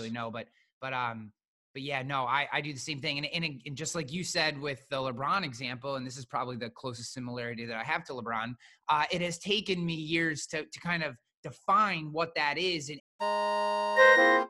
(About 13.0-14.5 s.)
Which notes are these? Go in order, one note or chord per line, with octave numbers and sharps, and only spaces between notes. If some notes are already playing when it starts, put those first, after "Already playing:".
G#3 A#5
B4 C5 A#6
A#3 C4 E4 F4 G#4 C5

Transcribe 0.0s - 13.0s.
really know, but, but, um, but yeah, no, I, I do the same thing. And, and, and just like you said with the LeBron example, and this is probably the closest similarity that I have to LeBron, uh, it has taken me years to, to kind of define what that is in,